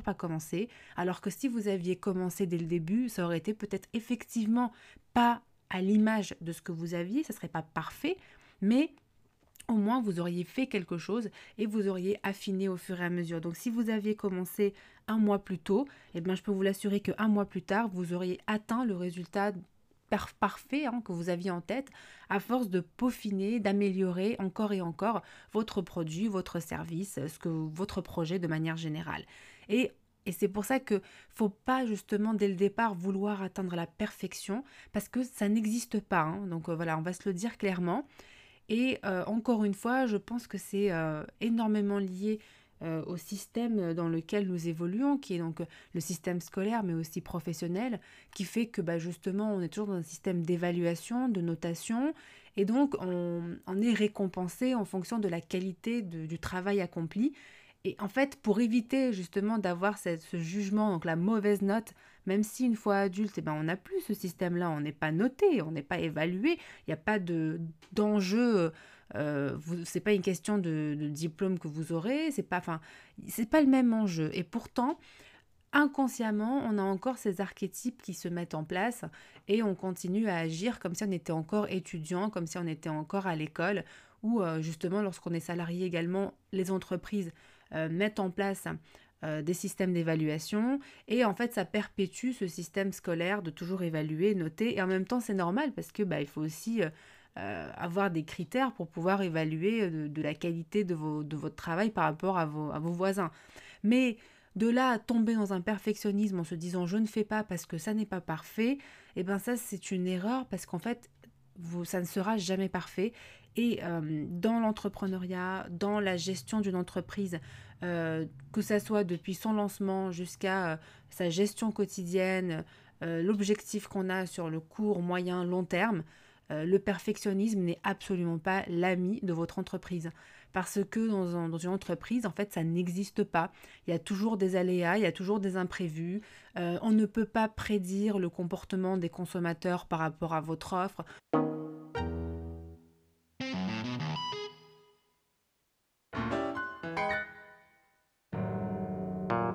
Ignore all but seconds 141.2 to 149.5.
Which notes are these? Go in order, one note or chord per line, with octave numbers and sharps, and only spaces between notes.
D#3 B3 C#4
E2 A#4 G5 A#5
C4
F#2
A2
B2
D#2
B5
G#4
F#1 D2 A#2
C#4 E4 G4 D5
C6 F#6
E3
G#3 G5 B5 C7 C#7
F#6 A6 A#6 C#7
D#1 A1 F#2
A#2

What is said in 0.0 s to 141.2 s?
pas commencé, alors que si vous aviez commencé dès le début, ça aurait été peut-être effectivement pas à l'image de ce que vous aviez, ça serait pas parfait, mais au moins vous auriez fait quelque chose et vous auriez affiné au fur et à mesure. Donc si vous aviez commencé un mois plus tôt, eh bien je peux vous l'assurer qu'un mois plus tard, vous auriez atteint le résultat parfait hein, que vous aviez en tête à force de peaufiner, d'améliorer encore et encore votre produit, votre service, ce que votre projet de manière générale. Et et c'est pour ça que faut pas justement dès le départ vouloir atteindre la perfection parce que ça n'existe pas. Hein. Donc euh, voilà, on va se le dire clairement. Et euh, encore une fois, je pense que c'est euh, énormément lié au système dans lequel nous évoluons, qui est donc le système scolaire, mais aussi professionnel, qui fait que bah, justement on est toujours dans un système d'évaluation, de notation, et donc on, est récompensé en fonction de la qualité du travail accompli. Et en fait, pour éviter justement d'avoir ce jugement, donc la mauvaise note, même si une fois adulte, eh ben, on n'a plus ce système-là, on n'est pas noté, on n'est pas évalué, il n'y a pas d'enjeu, euh, c'est pas une question de, diplôme que vous aurez, c'est pas, pas le même enjeu. Et pourtant, inconsciemment, on a encore ces archétypes qui se mettent en place et on continue à agir comme si on était encore étudiant, comme si on était encore à l'école, ou euh, justement lorsqu'on est salarié également, les entreprises mettent en place euh, des systèmes d'évaluation et en fait ça perpétue ce système scolaire de toujours évaluer, noter et en même temps c'est normal parce que bah, il faut aussi euh, avoir des critères pour pouvoir évaluer de, la qualité de, votre travail par rapport à vos, voisins. Mais de là à tomber dans un perfectionnisme en se disant je ne fais pas parce que ça n'est pas parfait, et eh bien ça c'est une erreur parce qu'en fait vous, ça ne sera jamais parfait. Et euh, dans l'entrepreneuriat, dans la gestion d'une entreprise, euh, que ça soit depuis son lancement jusqu'à sa gestion quotidienne, l'objectif qu'on a sur le court, moyen, long terme, euh, le perfectionnisme n'est absolument pas l'ami de votre entreprise. Parce que dans, une entreprise, en fait, ça n'existe pas. Il y a toujours des aléas, il y a toujours des imprévus. Euh, on ne peut pas prédire le comportement des consommateurs par rapport à votre offre.